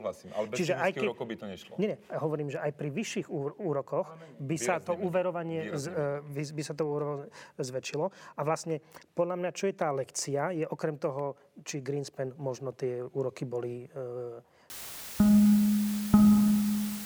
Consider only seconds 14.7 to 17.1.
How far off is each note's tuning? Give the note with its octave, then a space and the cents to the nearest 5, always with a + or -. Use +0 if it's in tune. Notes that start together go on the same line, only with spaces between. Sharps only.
G#3 +0
G#3 +10